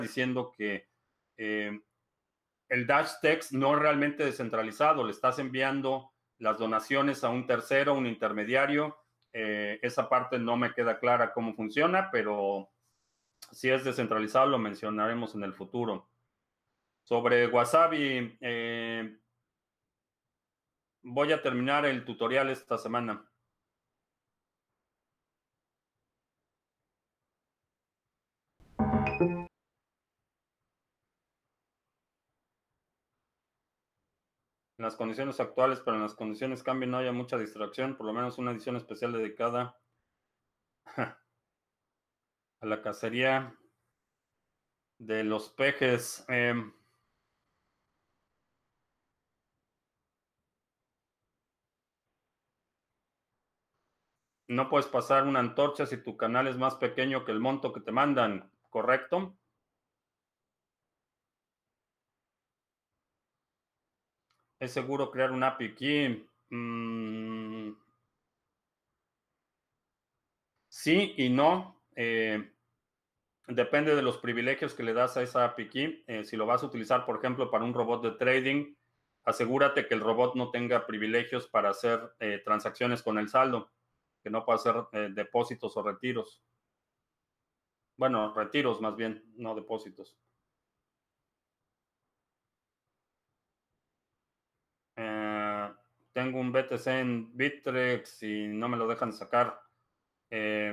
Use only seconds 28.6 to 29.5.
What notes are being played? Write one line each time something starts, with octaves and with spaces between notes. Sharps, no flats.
C#2
C#2
D#7
F3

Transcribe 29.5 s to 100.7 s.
En las condiciones actuales, pero en las condiciones cambian, no haya mucha distracción, por lo menos una edición especial dedicada a la cacería de los pejes. Em, no puedes pasar una antorcha si tu canal es más pequeño que el monto que te mandan, ¿correcto? ¿Es seguro crear un API key? Mm, Sí y no. Eh, depende de los privilegios que le das a esa API. Eh, si lo vas a utilizar, por ejemplo, para un robot de trading, asegúrate que el robot no tenga privilegios para hacer eh, transacciones con el saldo, que no pueda hacer depósitos o retiros. Bueno, retiros más bien, no depósitos. tengo un BTC en Bittrex y no me lo dejan sacar. Eh,